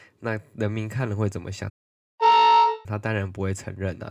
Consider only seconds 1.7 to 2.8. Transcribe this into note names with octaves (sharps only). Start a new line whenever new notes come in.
A4 A#5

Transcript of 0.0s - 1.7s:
那人民看了会怎么想？